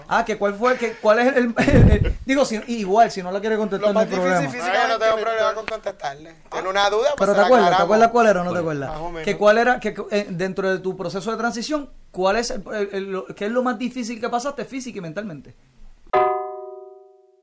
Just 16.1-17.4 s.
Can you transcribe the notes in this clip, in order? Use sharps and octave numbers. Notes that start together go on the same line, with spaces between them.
F#4 G4 D#5 F#5 B5 D#6